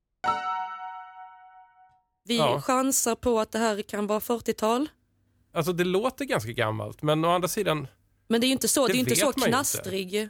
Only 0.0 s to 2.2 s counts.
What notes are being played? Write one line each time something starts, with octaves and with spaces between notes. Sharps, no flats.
F#5 A#5 E6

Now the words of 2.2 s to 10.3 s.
Vi Ja. chansar på att det här kan vara 40-tal. Alltså det låter ganska gammalt, men å andra sidan, Men det är ju inte så, det är ju inte så knastrig